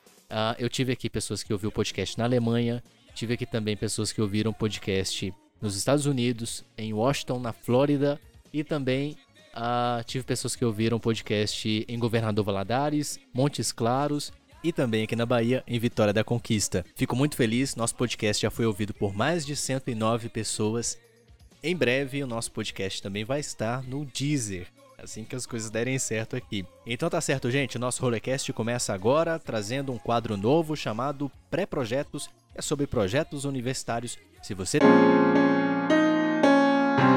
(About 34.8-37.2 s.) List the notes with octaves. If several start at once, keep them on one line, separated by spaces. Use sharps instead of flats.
A#2 F3 G#3 C4 C#4
C#4
D#4
C#4
C3 G3 C4